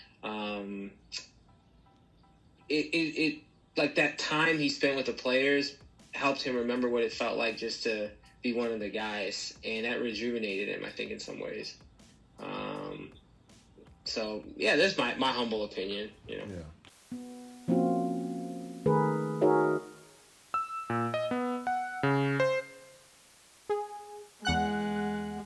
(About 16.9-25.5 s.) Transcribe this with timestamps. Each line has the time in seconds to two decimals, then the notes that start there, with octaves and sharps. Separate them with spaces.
17.12 B3
17.68 F3 A#3 C4 C#4 F4 F#4
18.86 D#3 A3 G#4 A#4 B4
19.41 D#4 F#4 G#4 A#4 C#5 E5
20.54 E6
20.90 A#2
21.14 D#5
21.31 B3
21.67 F#5
22.03 C#3
22.40 C5
23.69 G#4
24.45 E2 G#3 F#5 F#6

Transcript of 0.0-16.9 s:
um, it, it, it, like that time he spent with the players helped him remember what it felt like just to be one of the guys, and that rejuvenated him, I think, in some ways. Um, so yeah, that's my, my humble opinion. You know. Yeah.